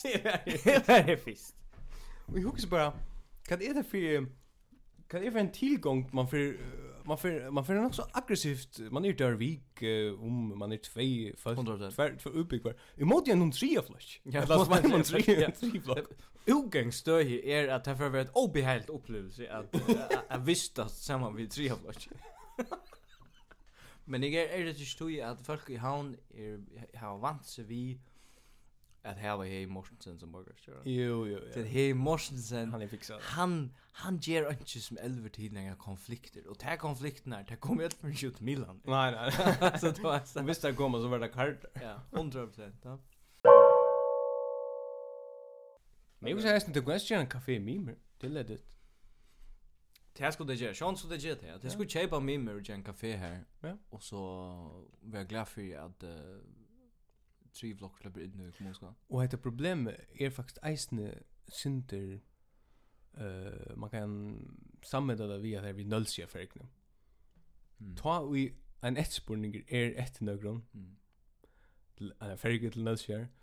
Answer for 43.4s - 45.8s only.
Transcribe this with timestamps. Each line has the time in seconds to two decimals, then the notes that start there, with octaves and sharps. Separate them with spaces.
43.45 B4 C#5 D#5 A5 C6 C#6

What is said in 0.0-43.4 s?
Är väl här fisk. Vi hookas bara. Kan är det för kan det vara en tillgång man för man för man för något så aggressivt man är där vik uh, om man är två för för för uppbyggbar. I mot en någon tre flash. Ja, det var man tre tre flash. Utgångstö här är att det för ett obehält upplevelse att jag visste att samman vid tre av flash. Men det är det ju att folk i havn är har vant sig vi att här hei Mortensen som borgarstjärna. Jo, jo, jo. Det hei Mortensen. Han är fixad. Han, han ger inte som elver tidningar konflikter. Och ta konflikterna, det kommer helt från skjut Milan. Nej, nej. så det var så. Visst det kommer så var det kart. Ja, 100 procent. Ja.